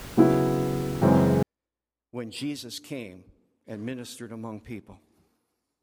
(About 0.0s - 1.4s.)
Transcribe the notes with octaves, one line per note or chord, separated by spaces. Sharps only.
C#3 F#3 B3 E4
F#2 C#3 E3 G#3 C4